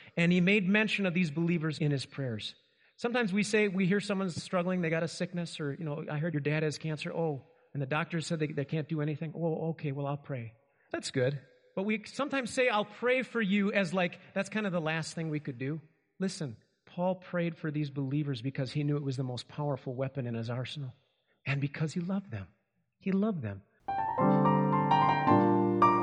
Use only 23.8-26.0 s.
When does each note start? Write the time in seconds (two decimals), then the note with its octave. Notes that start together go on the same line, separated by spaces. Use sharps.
23.88 G5
23.98 A5
24.08 A#5
24.18 D3 G3 C4 A5 C6
24.45 A#5 D6
24.72 A5 C6
24.91 G5 A#5
25.02 C6
25.09 G5 A#5
25.27 A#2 G3 A#3 D4 A5 C6
25.82 A#5 D6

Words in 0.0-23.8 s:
And he made mention of these believers in his prayers. Sometimes we say, we hear someone's struggling, they got a sickness, or, you know, I heard your dad has cancer. Oh, and the doctor said they, they can't do anything. Oh, okay, well, I'll pray. That's good. But we sometimes say, I'll pray for you as like, that's kind of the last thing we could do. Listen, Paul prayed for these believers because he knew it was the most powerful weapon in his arsenal. And because he loved them. He loved them.